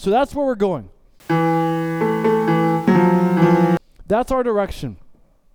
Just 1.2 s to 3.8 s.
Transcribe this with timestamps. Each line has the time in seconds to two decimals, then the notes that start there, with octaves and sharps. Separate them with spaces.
1.29 E3
2.01 A3
2.24 A3
2.48 E3
2.87 F#3
2.95 F3
3.37 E3
3.42 F3